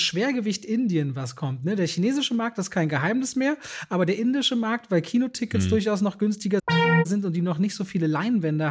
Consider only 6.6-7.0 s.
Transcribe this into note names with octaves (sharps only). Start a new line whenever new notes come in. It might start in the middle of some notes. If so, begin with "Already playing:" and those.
E3 A#4
B3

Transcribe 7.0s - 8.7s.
sind und die noch nicht so viele Leinwände